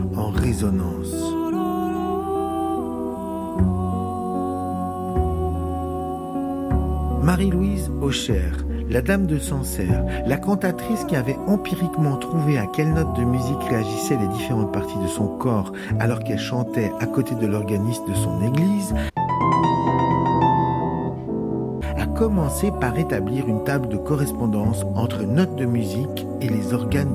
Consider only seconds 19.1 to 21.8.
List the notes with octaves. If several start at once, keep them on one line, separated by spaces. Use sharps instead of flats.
F1 A5
B5
E2 C3 E3 C6
B5
F1 A#5
E2 C3 E3 A#5
A#5
F1 B5
A#5
E2 C3 E3
A5
F1
E2 C3 E3
C2
C3 E3 A3
C2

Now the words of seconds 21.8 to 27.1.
a commencé par établir une table de correspondance entre notes de musique et les organes